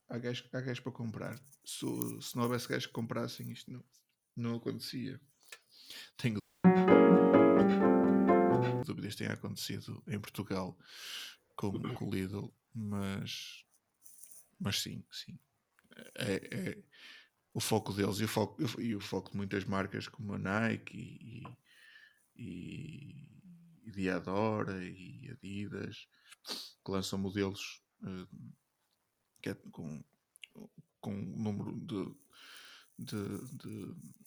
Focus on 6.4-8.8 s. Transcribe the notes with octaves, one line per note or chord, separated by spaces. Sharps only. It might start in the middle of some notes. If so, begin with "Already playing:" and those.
F#3
A#3 C#4 E4 G#4
F#3
A#3 C#4 E4 G#4
G3
C4 F4 A4
G3
C4 F4 A4
B2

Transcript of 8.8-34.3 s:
dúvidas tenha acontecido em Portugal com, com o Lidl, mas, mas sim, sim. É, é o foco deles e o foco, e o foco de muitas marcas como a Nike e, e, e Diadora e Adidas que lançam modelos que é com, com um número de, de, de